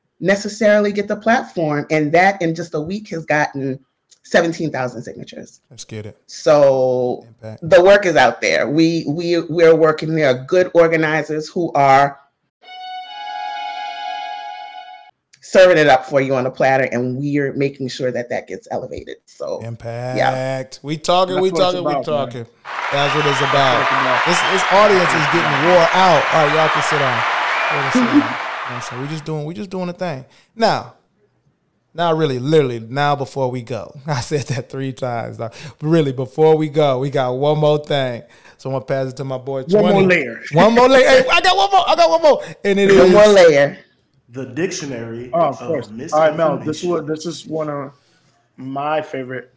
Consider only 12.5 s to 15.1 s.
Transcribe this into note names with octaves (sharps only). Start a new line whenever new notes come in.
F#5
F5 G#5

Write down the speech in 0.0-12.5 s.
necessarily get the platform, and that in just a week has gotten seventeen thousand signatures. let's get it So Impact. the work is out there. We we we're working. There are good organizers who are